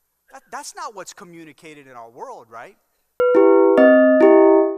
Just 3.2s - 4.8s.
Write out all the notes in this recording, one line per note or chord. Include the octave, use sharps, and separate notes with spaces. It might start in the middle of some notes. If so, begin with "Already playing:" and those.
Already playing: B4
E4 G4
C4 D#5
E4 G4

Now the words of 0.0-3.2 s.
that, that's not what's communicated in our world, right?